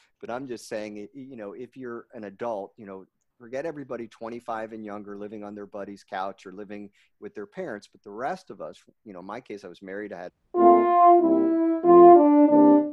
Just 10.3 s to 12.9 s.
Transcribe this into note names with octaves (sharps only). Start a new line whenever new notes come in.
A#2 A3 C4 F4
A#2 G3 C4 E4
A2 F3 C4 F4
D4
C3 E3 A#3 D4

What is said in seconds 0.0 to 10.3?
But I'm just saying, you know, if you're an adult, you know, forget everybody 25 and younger living on their buddy's couch or living with their parents. But the rest of us, you know, in my case, I was married, I had